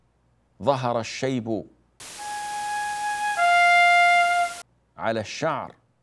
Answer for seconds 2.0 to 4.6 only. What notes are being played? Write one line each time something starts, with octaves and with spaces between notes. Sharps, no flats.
G#5
F5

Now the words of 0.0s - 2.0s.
ظهر الشيب